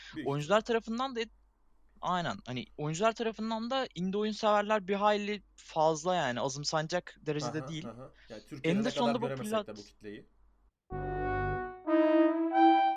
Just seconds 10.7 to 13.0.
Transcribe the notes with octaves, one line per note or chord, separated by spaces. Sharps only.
G1 F#4
D#4 E4
G5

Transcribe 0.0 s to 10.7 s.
Büyük Oyuncular tarafından da aynen hani oyuncular tarafından da indie oyun severler bir hayli fazla yani azımsanacak derecede Aha, değil. aha. Yani Türkiye'de ne kadar sonunda bu de plat- bu kitleyi.